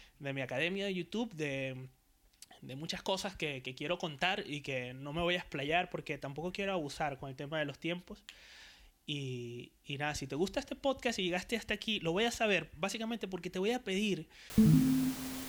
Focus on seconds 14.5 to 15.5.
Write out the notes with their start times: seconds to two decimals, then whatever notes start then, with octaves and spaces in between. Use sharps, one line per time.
14.58 A3
14.65 D#3
14.73 C4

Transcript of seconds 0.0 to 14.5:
de, mi academia de YouTube, de, de muchas cosas que, que, quiero contar y que no me voy a explayar porque tampoco quiero abusar con el tema de los tiempos. Y, y, nada, si te gusta este podcast y llegaste hasta aquí, lo voy a saber básicamente porque te voy a pedir